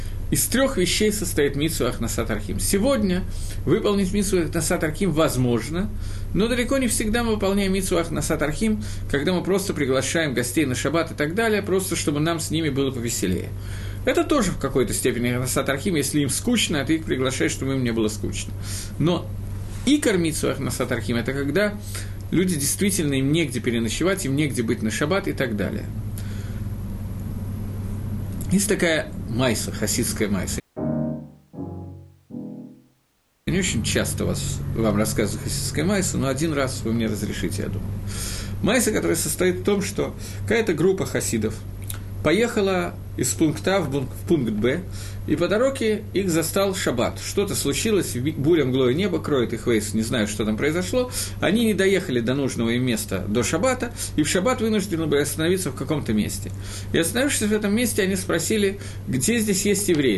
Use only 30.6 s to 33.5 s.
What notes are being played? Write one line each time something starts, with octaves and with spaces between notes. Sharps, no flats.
D#2 D3 G3 C4 D#4
F#2 C#3 E3
C3 E3 G#3 B3 D4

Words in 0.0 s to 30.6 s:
Из трех вещей состоит Митсу Ахнасат Архим. Сегодня выполнить Митсу Ахнасат Архим возможно, но далеко не всегда мы выполняем Митсу Ахнасат Архим, когда мы просто приглашаем гостей на шаббат и так далее, просто чтобы нам с ними было повеселее. Это тоже в какой-то степени Ахнасат Архим, если им скучно, а ты их приглашаешь, чтобы им не было скучно. Но и кормить Ахнасат Архим– это когда люди действительно им негде переночевать, им негде быть на шаббат и так далее. Есть такая майса, хасидская майса.